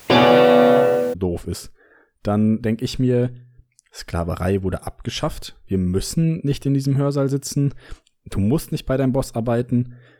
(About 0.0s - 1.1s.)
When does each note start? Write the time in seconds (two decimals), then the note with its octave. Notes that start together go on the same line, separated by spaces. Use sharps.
0.10 B2 E3 A3 G#4 B4 C#5 D5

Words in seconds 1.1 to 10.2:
doof ist, dann denke ich mir, Sklaverei wurde abgeschafft. Wir müssen nicht in diesem Hörsaal sitzen. Du musst nicht bei deinem Boss arbeiten.